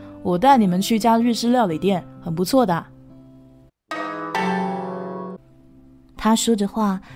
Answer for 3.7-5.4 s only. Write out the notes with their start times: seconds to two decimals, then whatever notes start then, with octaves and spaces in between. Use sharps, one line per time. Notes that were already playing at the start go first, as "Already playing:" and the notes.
3.91 G#2 E3 D#4
4.35 A1 C#3 E3 F#3 G4 A4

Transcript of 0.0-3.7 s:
我带你们去家日式料理店，很不错的。